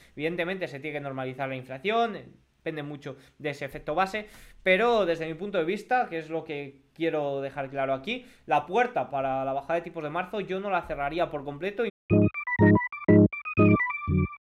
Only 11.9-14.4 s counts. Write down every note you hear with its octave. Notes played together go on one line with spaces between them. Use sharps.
G#2 F3 G#3 D#4 D#6
D#6
D6
B5
G#2 F3 G#3 D#4 A#5
B5
D6
G#2 F3 G#3 D#4 B5
D6
D#6
G#2 F3 G#3 D#4 D#6
D6
B5
D6
F2 D3 F#3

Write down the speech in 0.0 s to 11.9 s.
Evidentemente se tiene que normalizar la inflación, depende mucho de ese efecto base, pero desde mi punto de vista, que es lo que quiero dejar claro aquí, la puerta para la bajada de tipos de marzo yo no la cerraría por completo y